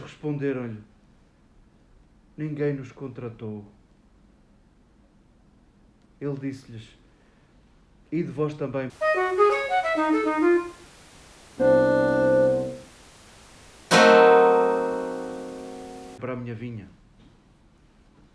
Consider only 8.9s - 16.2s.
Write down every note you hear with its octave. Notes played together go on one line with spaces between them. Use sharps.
D#5
F#4
G#4
C#5
F#5
E5
D#4
A4
D#4
F4
C2 B3 D4 C5
F#3 A3 A#3 C4 D#4 F#4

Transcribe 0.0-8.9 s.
responderam-lhe: ninguém nos contratou. Ele disse-lhes: Ide vós também